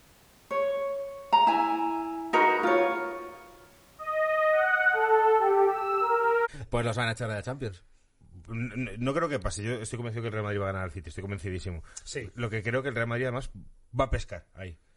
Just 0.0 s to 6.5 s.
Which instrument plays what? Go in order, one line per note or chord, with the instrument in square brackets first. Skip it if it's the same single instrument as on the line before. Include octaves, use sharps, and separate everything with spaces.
[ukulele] C#5
A#5
E4 G#5
D#4 F#4 A#4 B4
F4 C#5
[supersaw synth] D#5
F#5
A4
G4
E6
A#4